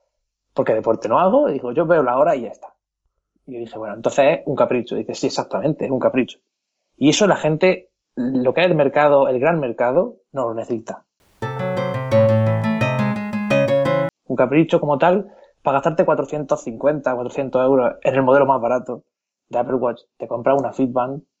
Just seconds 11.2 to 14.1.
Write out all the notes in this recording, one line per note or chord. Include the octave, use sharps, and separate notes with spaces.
C3 A4
F#3
C3 C5
C3
A2 C#5
A2
E3
A3
C3 D#5
G#3
G#3
G#3
C#3 D#5
C#3 C#5
E3 C5